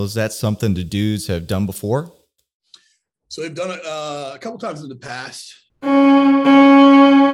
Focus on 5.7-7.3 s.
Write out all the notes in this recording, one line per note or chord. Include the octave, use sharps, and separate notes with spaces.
C#4
C#4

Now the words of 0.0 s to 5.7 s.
Is that something the dudes have done before? So they've done it uh, a couple times in the past.